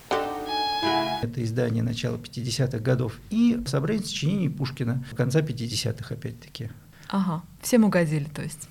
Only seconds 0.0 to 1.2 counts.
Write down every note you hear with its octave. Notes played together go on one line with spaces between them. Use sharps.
D3 D#4 F#4 G4 A4
G#5
C#3 A3 E4 F#4